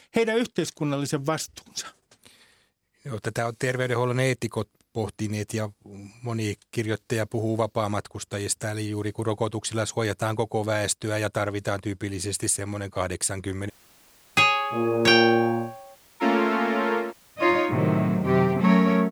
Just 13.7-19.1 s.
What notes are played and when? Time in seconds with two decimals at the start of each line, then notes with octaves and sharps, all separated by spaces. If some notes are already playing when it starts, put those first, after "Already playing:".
14.37 G#4 C#5
14.73 A#2
15.05 C#5 G5
16.20 A3 A#3 C#4 F4 A4 A#4
17.38 D#4 F4 C#5 D#5
17.69 A2 C3 D#3 F#3
18.24 F#2 C3 G4
18.59 F#3 A3 C#4 A#4 C#5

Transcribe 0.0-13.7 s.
heidän yhteiskunnallisen vastuunsa? Joo, tätä on terveydenhuollon eetikot pohtineet ja moni kirjoittaja puhuu vapaamatkustajista, eli juuri kun rokotuksilla suojataan koko väestöä ja tarvitaan tyypillisesti semmoinen